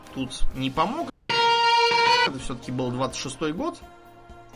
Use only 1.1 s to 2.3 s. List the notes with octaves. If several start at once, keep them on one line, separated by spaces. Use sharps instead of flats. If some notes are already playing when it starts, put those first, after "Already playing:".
A#4
A#4
B4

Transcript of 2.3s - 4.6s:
Это все-таки был 26-й год.